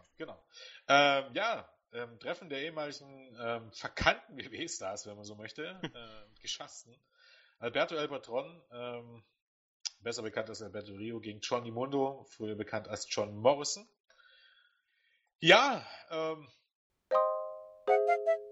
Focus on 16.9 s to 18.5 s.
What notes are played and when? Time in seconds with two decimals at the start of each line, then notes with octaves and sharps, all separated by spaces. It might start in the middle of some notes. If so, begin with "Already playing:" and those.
17.11 C5 D#5 G5 C6 D#6
17.87 G#4 C5 E5 F#5
18.07 F5
18.26 E5